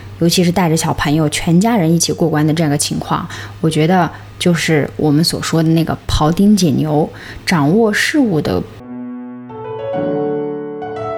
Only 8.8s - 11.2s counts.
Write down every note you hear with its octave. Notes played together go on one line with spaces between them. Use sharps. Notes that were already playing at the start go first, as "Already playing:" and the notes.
Already playing: B2
A4
B4
C#5
D3 F#3 A3 F#5
F#5
E5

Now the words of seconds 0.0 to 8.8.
尤其是带着小朋友全家人一起过关的这样一个情况，我觉得就是我们所说的那个庖丁解牛，掌握事物的